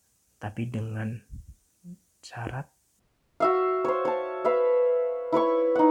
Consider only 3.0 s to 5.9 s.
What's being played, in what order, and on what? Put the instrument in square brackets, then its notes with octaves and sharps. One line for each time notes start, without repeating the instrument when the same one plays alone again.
[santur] F#4 E5 F5
C5 C#5
C#5 A5
B4 E5 F5
E4 B4 C#5 C#6
D#4 F#5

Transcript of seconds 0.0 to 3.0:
tapi dengan syarat